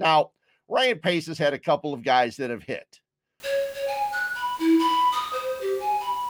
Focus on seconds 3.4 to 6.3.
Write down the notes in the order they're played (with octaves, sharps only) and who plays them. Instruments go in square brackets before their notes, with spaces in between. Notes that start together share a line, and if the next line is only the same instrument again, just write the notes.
[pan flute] C#5
C#5
G#5
F#6
B5
E4
B5
D#6
C5
G4
G#5
B5